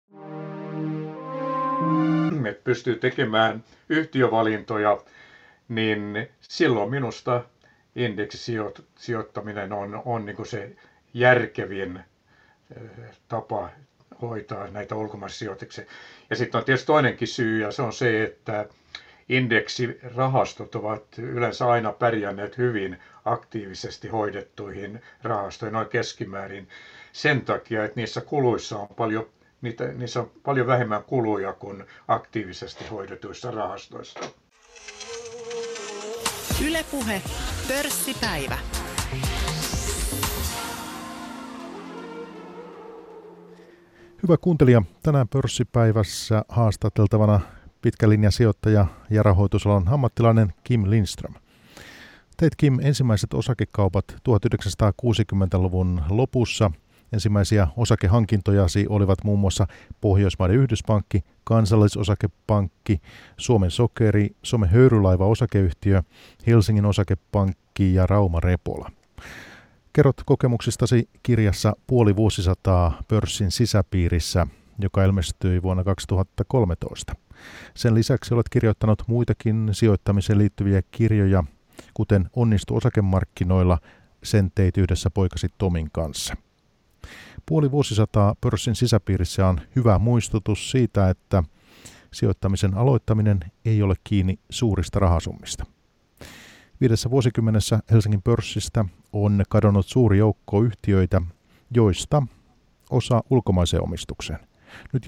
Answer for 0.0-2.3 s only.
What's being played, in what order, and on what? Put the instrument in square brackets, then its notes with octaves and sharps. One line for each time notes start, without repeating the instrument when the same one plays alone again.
[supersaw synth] D#3 [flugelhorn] G3
[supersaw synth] C4 C#4 [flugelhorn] C5
[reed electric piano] E3 D#4 [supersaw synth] D5 F5 F#5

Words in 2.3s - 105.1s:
että pystyy tekemään yhtiövalintoja, niin silloin minusta indeksisijoittaminen on, on niin se järkevin tapa hoitaa näitä ulkomaisissijoituksia. Ja sitten on tietysti toinenkin syy, ja se on se, että indeksirahastot ovat yleensä aina pärjänneet hyvin aktiivisesti hoidettuihin rahastoihin noin keskimäärin sen takia, että niissä kuluissa on paljon, niitä, niissä on paljon vähemmän kuluja kuin aktiivisesti hoidetuissa rahastoissa. Ylepuhe pörssipäivä. Hyvä kuuntelija, tänään pörssipäivässä haastateltavana sijoittaja ja rahoitusalan ammattilainen Kim Lindström. Teit Kim ensimmäiset osakekaupat 1960-luvun lopussa. Ensimmäisiä osakehankintojasi olivat muun muassa Pohjoismaiden Yhdyspankki, Kansallisosakepankki, Suomen Sokeri, Suomen Höyrylaiva osakeyhtiö, Helsingin osakepankki ja Rauma Repola. Kerrot kokemuksistasi kirjassa puoli vuosisataa pörssin sisäpiirissä, joka ilmestyi vuonna 2013. Sen lisäksi olet kirjoittanut muitakin sijoittamiseen liittyviä kirjoja, kuten Onnistu osakemarkkinoilla, sen teit yhdessä poikasi Tomin kanssa. Puoli vuosisataa pörssin sisäpiirissä on hyvä muistutus siitä, että sijoittamisen aloittaminen ei ole kiinni suurista rahasummista. Viidessä vuosikymmenessä Helsingin pörssistä on kadonnut suuri joukko yhtiöitä, joista osa ulkomaiseen omistukseen. Nyt